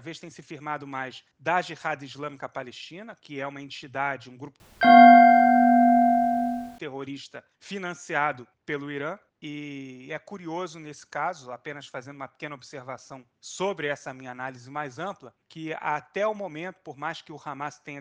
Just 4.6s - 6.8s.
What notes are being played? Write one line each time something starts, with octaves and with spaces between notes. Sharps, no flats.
B3 F5 G6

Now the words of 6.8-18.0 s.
terrorista financiado pelo Irã, e é curioso nesse caso, apenas fazendo uma pequena observação sobre essa minha análise mais ampla, que até o momento, por mais que o Hamas tenha